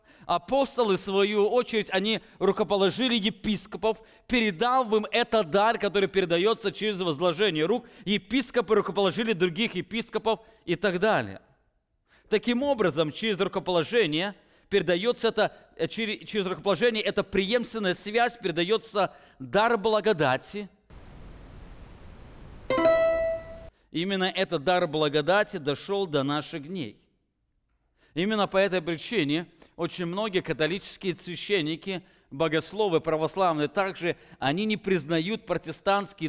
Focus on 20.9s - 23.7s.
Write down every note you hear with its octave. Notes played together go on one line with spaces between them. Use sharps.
C5
E4
E5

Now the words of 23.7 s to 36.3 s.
Именно этот дар благодати дошел до наших дней. Именно по этой причине очень многие католические священники, богословы православные также, они не признают протестантские